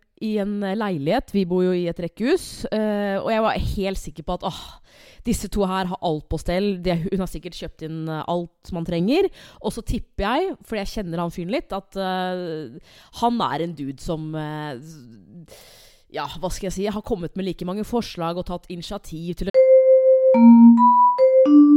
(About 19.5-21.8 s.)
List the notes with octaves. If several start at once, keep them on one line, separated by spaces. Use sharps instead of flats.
C5
A#3
B5
C5
D4